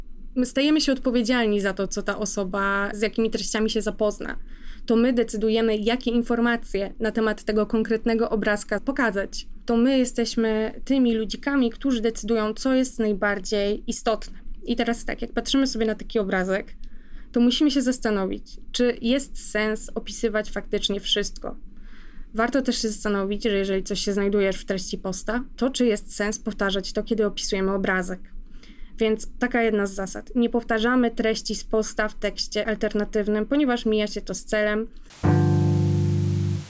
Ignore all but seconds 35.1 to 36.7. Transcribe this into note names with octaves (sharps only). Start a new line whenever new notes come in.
G2 D3 F3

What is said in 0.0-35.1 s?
My stajemy się odpowiedzialni za to, co ta osoba, z jakimi treściami się zapozna. To my decydujemy, jakie informacje na temat tego konkretnego obrazka pokazać. To my jesteśmy tymi ludzikami, którzy decydują, co jest najbardziej istotne. I teraz tak, jak patrzymy sobie na taki obrazek, to musimy się zastanowić, czy jest sens opisywać faktycznie wszystko. Warto też się zastanowić, że jeżeli coś się znajduje w treści posta, to czy jest sens powtarzać to, kiedy opisujemy obrazek. Więc taka jedna z zasad. Nie powtarzamy treści z posta w tekście alternatywnym, ponieważ mija się to z celem,